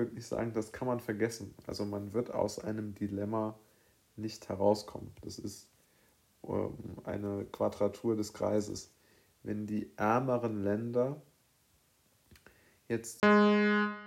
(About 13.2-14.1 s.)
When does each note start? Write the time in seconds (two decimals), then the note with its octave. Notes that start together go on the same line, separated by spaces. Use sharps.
13.23 G#3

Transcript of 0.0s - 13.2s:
wirklich sagen, das kann man vergessen. Also man wird aus einem Dilemma nicht herauskommen. Das ist ähm, eine Quadratur des Kreises. Wenn die ärmeren Länder jetzt